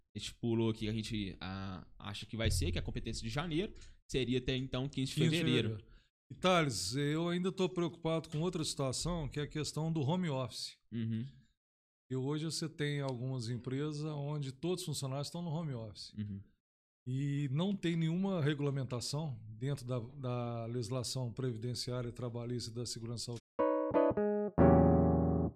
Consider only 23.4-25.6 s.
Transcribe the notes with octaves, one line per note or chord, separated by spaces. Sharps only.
D#4 B4 C#5
D4 E4 B4 C#5 D#5
G#3
E2 A#2 C#3 F#3 C#4 G4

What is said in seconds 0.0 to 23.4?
estipulou aqui, que a gente ah, acha que vai ser, que é a competência de janeiro, seria até então 15 de 15 de fevereiro. E Thales, eu ainda estou preocupado com outra situação, que é a questão do home office. Uhum, E hoje você tem algumas empresas onde todos os funcionários estão no home office. uhum, E não tem nenhuma regulamentação dentro da, da legislação previdenciária, trabalhista e da segurança do